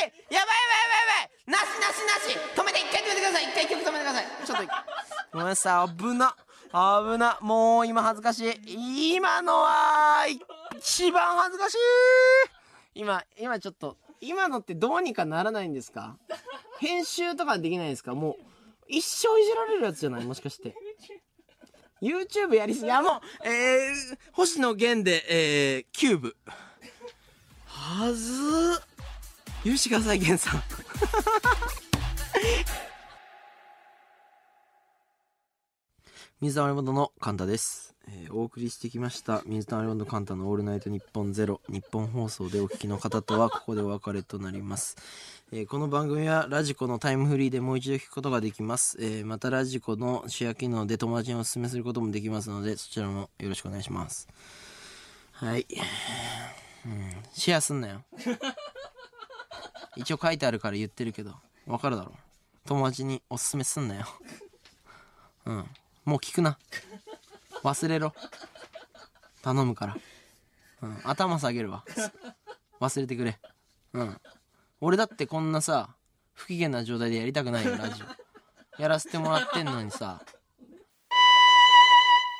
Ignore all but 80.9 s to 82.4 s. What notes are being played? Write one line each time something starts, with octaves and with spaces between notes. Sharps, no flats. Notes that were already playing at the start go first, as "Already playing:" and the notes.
B5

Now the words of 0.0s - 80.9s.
やばいやばいやばいやばい。なしなしなし。止めて一回止めてください。一回曲止めてください。ちょっと、ごめんなさい、危な。危な。もう今恥ずかしい。今のは、一番恥ずかしい。今、今ちょっと、今のってどうにかならないんですか？編集とかできないですか？もう、一生いじられるやつじゃない？もしかして。YouTube やりすぎ。いや、もう、えー、星野源で、えー、キューブ。はずー。許してください、源さん。水溜りボンドのカンタです。えーお送りしてきました、水溜りボンドカンタのオールナイトニッポンゼロ、ニッポン放送でお聞きの方とは、ここでお別れとなります。えーこの番組は radiko のタイムフリーでもう一度聞くことができます。えーまた radiko のシェア機能で友達にお勧めすることもできますので、そちらもよろしくお願いします。はい。うん、シェアすんなよ。一応書いてあるから言ってるけど、わかるだろ。友達にお勧めすんなよ。うん。もう聞くな。忘れろ。頼むから。うん。頭下げるわ。忘れてくれ。うん。俺だってこんなさ、不機嫌な状態でやりたくないよ、ラジオ。やらせてもらってんのにさ、